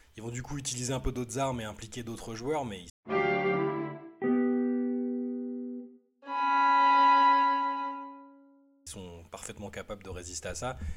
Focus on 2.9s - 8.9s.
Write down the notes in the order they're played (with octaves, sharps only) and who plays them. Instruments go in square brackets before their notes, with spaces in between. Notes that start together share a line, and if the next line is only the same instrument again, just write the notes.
[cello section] D2 F#3 D4 G4 F5
D3 E4
[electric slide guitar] B3 G4
[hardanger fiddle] C#4 B5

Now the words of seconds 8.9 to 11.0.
sont parfaitement capables de résister à ça.